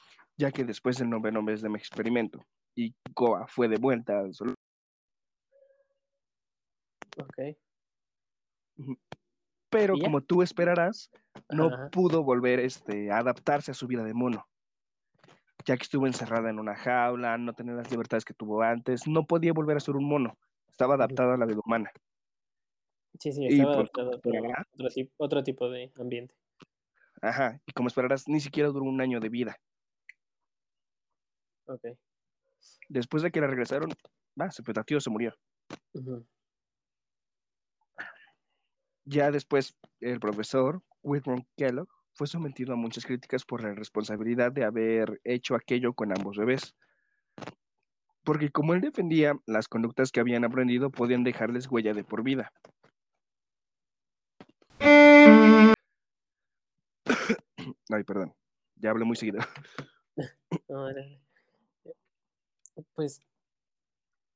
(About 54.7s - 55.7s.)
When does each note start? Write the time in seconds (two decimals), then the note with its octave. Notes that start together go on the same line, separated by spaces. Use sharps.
54.83 D4
55.26 A3